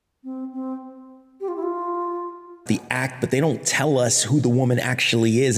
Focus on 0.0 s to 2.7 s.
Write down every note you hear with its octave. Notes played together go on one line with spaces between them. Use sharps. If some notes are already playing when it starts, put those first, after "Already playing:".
C4
C4
G4
F4
E4
F4